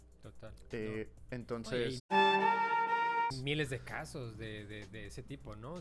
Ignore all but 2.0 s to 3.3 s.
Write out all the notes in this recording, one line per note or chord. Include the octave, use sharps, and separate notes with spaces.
G3 A5
A#4
A#4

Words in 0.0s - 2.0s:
total. Eh, No. Oye, Entonces...